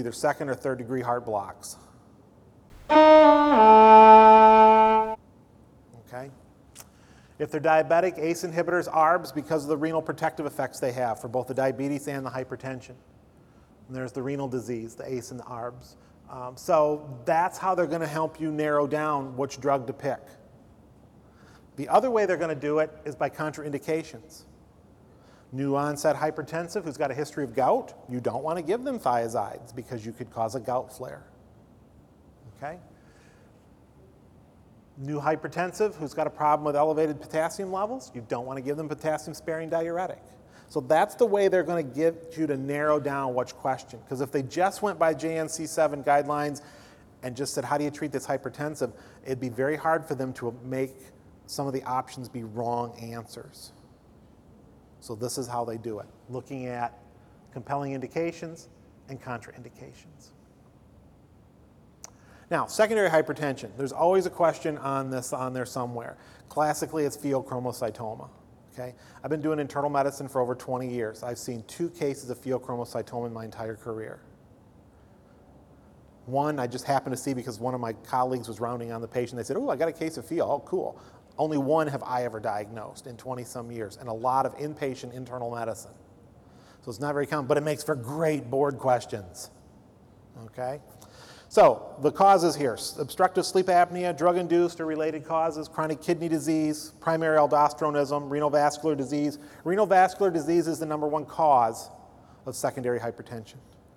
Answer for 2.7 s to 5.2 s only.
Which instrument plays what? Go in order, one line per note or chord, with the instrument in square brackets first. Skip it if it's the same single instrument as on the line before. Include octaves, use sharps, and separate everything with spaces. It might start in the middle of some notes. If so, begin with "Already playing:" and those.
[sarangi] D#4
D4
A3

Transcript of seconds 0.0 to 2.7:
either second or third degree heart blocks.